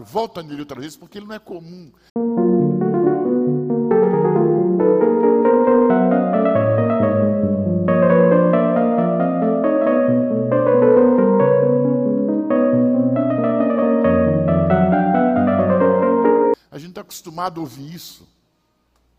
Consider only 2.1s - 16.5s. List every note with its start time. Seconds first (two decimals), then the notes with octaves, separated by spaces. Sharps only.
2.16 A#3
2.37 F#3 F4
2.60 D3
2.81 A3 F#4
2.94 F4
3.04 D4 F#4
3.25 B3
3.47 D3
3.70 A#3
3.91 F#3 G4 A4
4.02 G#4 A#4
4.13 D#3 G#4 A#4
4.24 F#4 G#4
4.35 A3 F4 G4
4.58 F#3
4.79 D#4 A4 B4
5.01 A#3 G#4 A#4
5.23 D4 G#4 A#4
5.45 B3 A#4 C5
5.67 B3 A#4 C5
5.90 F#3 E5 F#5
6.11 C#4 D#5 F5
6.33 A3 D5 E5
6.45 E5
6.55 A2 C#5 D#5
6.78 A#3 D#5
6.90 E5
7.00 G#2 C#5 D#5
7.22 G#3
7.43 G2
7.66 F3
7.88 A#3 C#5 D#5
8.02 C5
8.10 F3 B4 C#5
8.31 D4 C5 D5
8.53 A#3 D5 E5
8.76 A#3 D#5 F5
8.98 F3 D5 E5
9.20 C4 D#5 F5
9.42 A3 D5 E5
9.64 D#4 C#5 D#5
9.82 E5
9.86 B3 C#5 D#5
10.08 B2
10.31 A3
10.52 D4 C5 D5
10.67 B4 C#5
10.74 B3
10.82 A4 B4
10.96 B3 A#4 C5
11.18 G3 A#4 C5
11.40 C#3 B4 C#5
11.63 B3
11.85 C#4
12.06 G#3
12.29 D#4
12.50 B3 C#5 D#5
12.73 B2
12.94 C4
13.16 D4 E5
13.30 D#5
13.38 A#3
13.44 D5 E5
13.60 C#4 D#5
13.70 D5
13.78 A#3 C#5 D#5
14.04 F2 C#5 D#5
14.26 D#3
14.48 F2 D5 E5
14.70 F#3 E5 F#5
14.92 D4 F5 G5
15.14 B3 E5 F#5
15.36 G2 D#5 F5
15.47 D5 E5
15.59 F#3 C#5 D#5
15.69 C5 D5
15.80 C#4 A#4 C5
16.02 A#3 A#4 C5
16.24 D4 G#4 A#4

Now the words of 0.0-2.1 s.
Volta nele outra vez, porque ele não é comum.